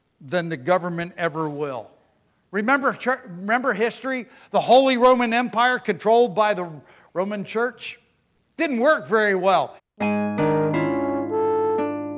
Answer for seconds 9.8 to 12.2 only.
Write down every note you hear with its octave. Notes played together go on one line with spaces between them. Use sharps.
G#2 G#3 G#5
D#3 D4 A#4
C#4 E4 F4
A4
D4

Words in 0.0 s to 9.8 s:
than the government ever will. Remember, remember history? The Holy Roman Empire controlled by the Roman Church? Didn't work very well.